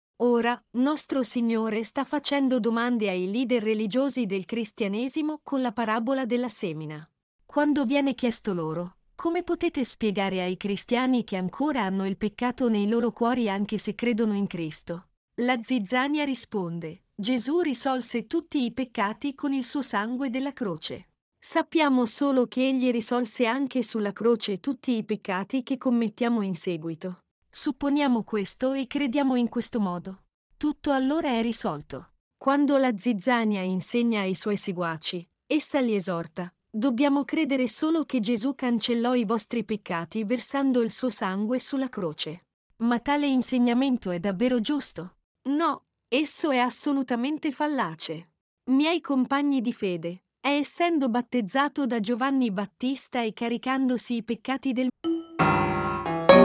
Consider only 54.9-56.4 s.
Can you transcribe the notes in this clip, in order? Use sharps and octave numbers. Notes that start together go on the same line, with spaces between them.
E4
C#2 G2 D#3
E3
C#2 F#3 B3 G4 C#5 D#5